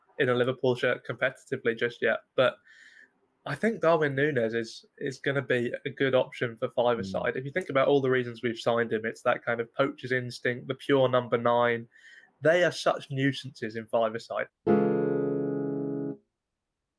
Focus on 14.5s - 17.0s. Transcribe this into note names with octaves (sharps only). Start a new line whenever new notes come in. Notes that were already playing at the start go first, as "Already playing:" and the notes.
C#3 E3 G#3 C#4 F4 A4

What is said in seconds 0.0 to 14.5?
in a Liverpool shirt competitively just yet. But I think Darwin Nunez is is going to be a good option for five side. Mm. If you think about all the reasons we've signed him, it's that kind of poacher's instinct, the pure number nine, they are such nuisances in five-a-side.